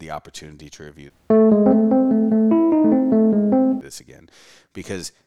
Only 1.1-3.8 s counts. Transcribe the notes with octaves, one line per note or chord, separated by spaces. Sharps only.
A3
G#3
C4
A3
C4
A3
A3
E4
D#4
A3
C4
A3
G#3
C4